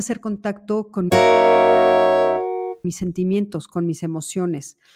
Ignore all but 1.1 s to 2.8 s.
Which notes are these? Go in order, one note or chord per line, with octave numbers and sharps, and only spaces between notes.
F#2 A#3 D#4 F#4 A#4 C#5 E5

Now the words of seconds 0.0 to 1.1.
hacer contacto con